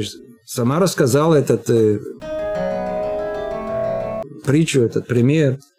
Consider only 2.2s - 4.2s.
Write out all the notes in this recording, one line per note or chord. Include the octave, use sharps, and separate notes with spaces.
D#4
G#4
F#3
B3
G#3
C4
E4
G4
A3
B2
F#3
A3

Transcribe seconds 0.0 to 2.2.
сама рассказала этот э,